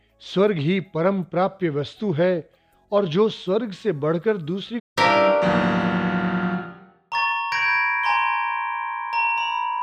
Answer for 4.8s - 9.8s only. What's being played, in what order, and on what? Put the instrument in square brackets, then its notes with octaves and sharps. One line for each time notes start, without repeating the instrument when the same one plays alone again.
[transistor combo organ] G3 E4 [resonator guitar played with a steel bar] C#4 D4 B4 [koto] G4 A#4 F5
[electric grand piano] A1 D#2 B2 [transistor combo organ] F3 F#3
[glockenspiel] A#5 C#6 A6
B5 G6 G#6 A#6 D7
G#5 A#5 C6 G7
A#5
B5